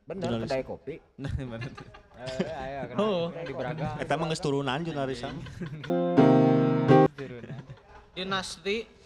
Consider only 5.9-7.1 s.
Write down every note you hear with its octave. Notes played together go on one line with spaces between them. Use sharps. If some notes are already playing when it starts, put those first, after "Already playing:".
Already playing: F3 C4 F4
C3 D#3 A#3
D#3 C4 G4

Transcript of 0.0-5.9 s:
Bener kedai kopi. Nah bener. Eh, kan Oh. di Braga. Eta mah geus turunan.